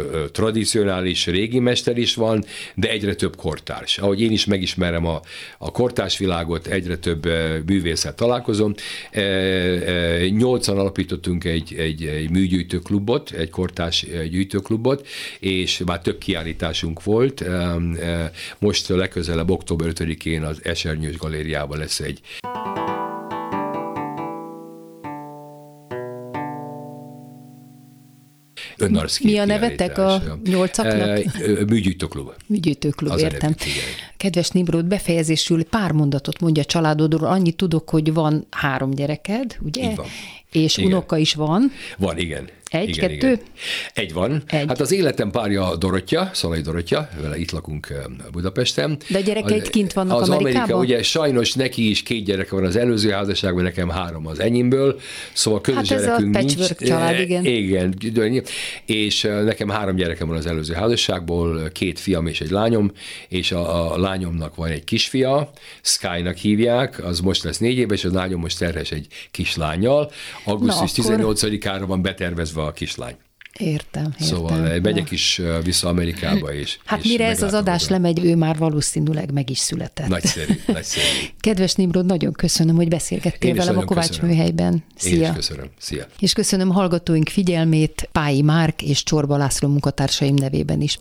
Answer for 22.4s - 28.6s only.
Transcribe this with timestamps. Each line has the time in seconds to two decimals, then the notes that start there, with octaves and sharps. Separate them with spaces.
22.44 B3
22.55 A3
22.65 G3
22.76 E3 A3
22.87 G3 B3
23.31 E3 A3
23.52 D3 G3
23.74 E3
23.96 D3
24.17 E3
25.04 D3
25.91 B2
26.34 D3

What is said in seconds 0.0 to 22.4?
tradicionális régi mester is van, de egyre több kortárs. Ahogy én is megismerem a, a kortárs világot, egyre több művészet találkozom. Nyolcan alapítottunk egy, egy, egy műgyűjtőklubot, egy kortárs gyűjtőklubot, és már több kiállításunk volt. Most legközelebb október 5-én az Eser Ernyős galériában lesz egy